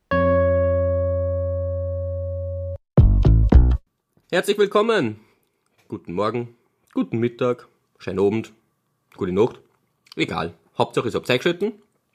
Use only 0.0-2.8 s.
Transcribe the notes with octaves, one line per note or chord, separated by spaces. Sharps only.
F2 C#5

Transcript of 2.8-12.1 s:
Herzlich willkommen. Guten Morgen, guten Mittag, schönen Abend, gute Nacht. Egal. Hauptsache, es habt eingeschalten.